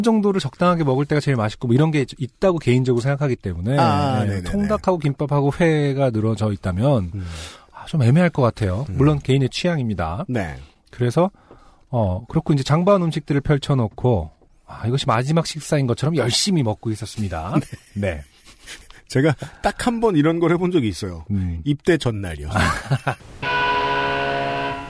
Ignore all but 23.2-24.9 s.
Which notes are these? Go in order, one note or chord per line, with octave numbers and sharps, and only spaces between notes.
C#3 B4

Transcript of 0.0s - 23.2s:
정도를 적당하게 먹을 때가 제일 맛있고 뭐 이런 게 있다고 개인적으로 생각하기 때문에 아, 예, 네네네. 통닭하고 김밥하고 회가 늘어져 있다면 음. 아, 좀 애매할 것 같아요. 물론 개인의 취향입니다. 네. 그래서 어 그렇고 이제 장바온 음식들을 펼쳐놓고 아, 이것이 마지막 식사인 것처럼 열심히 먹고 있었습니다. 네. 제가 딱한번 이런 걸 해본 적이 있어요. 음. 입대 전날이요.